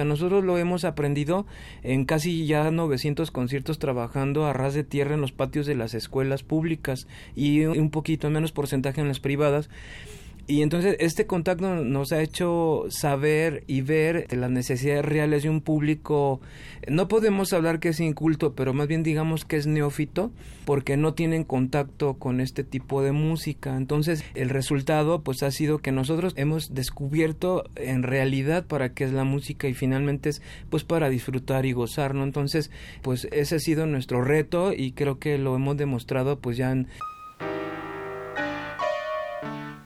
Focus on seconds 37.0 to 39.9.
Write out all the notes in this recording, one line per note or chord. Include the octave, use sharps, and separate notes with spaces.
D#6
G#1 E3 D#4 G4
G#1 D4 D5 G#5 F#6 A#6
D5 D#5 F5 B5 C#6
D3 A3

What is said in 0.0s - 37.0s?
Nosotros lo hemos aprendido en casi ya 900 conciertos trabajando a ras de tierra en los patios de las escuelas públicas y un poquito menos porcentaje en las privadas. Y entonces este contacto nos ha hecho saber y ver las necesidades reales de un público. No podemos hablar que es inculto, pero más bien digamos que es neófito, porque no tienen contacto con este tipo de música. Entonces el resultado pues ha sido que nosotros hemos descubierto en realidad para qué es la música y finalmente es pues para disfrutar y gozar, ¿no? Entonces pues ese ha sido nuestro reto y creo que lo hemos demostrado pues ya en,